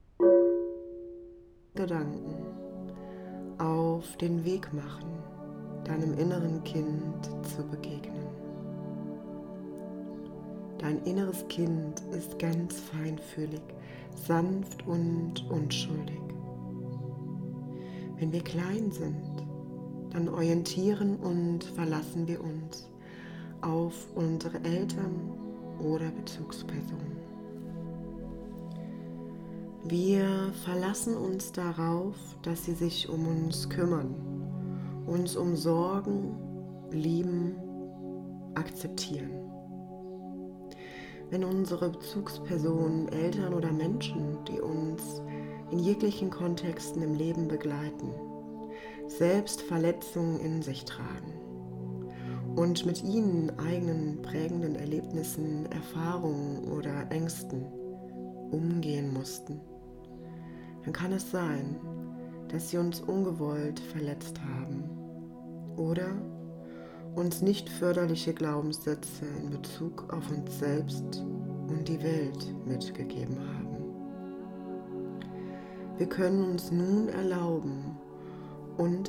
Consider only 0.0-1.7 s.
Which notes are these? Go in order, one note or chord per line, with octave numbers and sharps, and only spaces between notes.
F4 G#4 C#5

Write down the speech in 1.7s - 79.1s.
Gedanken auf den Weg machen, deinem inneren Kind zu begegnen. Dein inneres Kind ist ganz feinfühlig, sanft und unschuldig. Wenn wir klein sind, dann orientieren und verlassen wir uns auf unsere Eltern oder Bezugspersonen. Wir verlassen uns darauf, dass sie sich um uns kümmern, uns umsorgen, lieben, akzeptieren wenn unsere Bezugspersonen, Eltern oder Menschen, die uns in jeglichen Kontexten im Leben begleiten, selbst Verletzungen in sich tragen und mit ihnen eigenen prägenden Erlebnissen, Erfahrungen oder Ängsten umgehen mussten, dann kann es sein, dass sie uns ungewollt verletzt haben oder uns nicht förderliche Glaubenssätze in Bezug auf uns selbst und die Welt mitgegeben haben. Wir können uns nun erlauben und